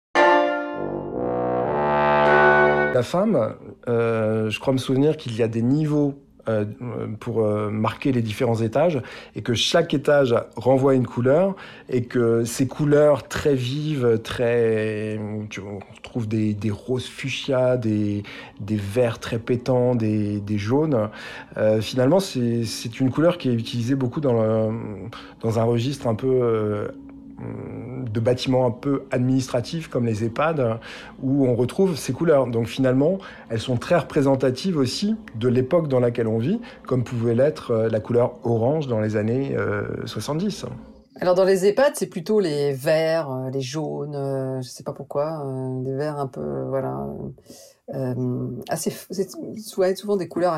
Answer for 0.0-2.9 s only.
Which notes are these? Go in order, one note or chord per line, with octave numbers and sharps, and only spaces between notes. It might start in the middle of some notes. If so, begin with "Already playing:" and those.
F3 D4 F4
G1
B1
D2
F#4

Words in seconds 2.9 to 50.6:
la Femme, euh, je crois me souvenir qu'il y a des niveaux euh, pour euh, marquer les différents étages et que chaque étage renvoie une couleur et que ces couleurs très vives, très, tu retrouves des, des roses fuchsia, des, des verts très pétants, des, des jaunes. Euh, finalement, c'est une couleur qui est utilisée beaucoup dans, le, dans un registre un peu de bâtiments un peu administratifs comme les EHPAD, où on retrouve ces couleurs. Donc finalement, elles sont très représentatives aussi de l'époque dans laquelle on vit, comme pouvait l'être la couleur orange dans les années 70. Alors dans les EHPAD, c'est plutôt les verts, euh, les jaunes, euh, je sais pas pourquoi, euh, des verts un peu, voilà, euh, assez, c'est souvent des couleurs